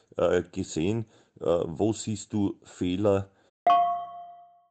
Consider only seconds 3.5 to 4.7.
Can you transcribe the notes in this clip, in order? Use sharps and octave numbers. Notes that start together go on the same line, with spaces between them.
F5 C#6